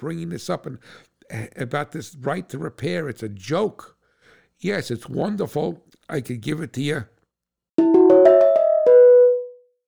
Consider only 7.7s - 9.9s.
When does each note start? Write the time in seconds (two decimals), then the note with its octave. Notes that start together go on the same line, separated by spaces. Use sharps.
7.78 E4
7.94 F#4
8.10 C#5
8.25 E5
8.41 E5
8.56 D#5
8.87 B4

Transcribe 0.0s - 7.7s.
bringing this up and eh, about this right to repair. It's a joke. Yes, it's wonderful. I could give it to you.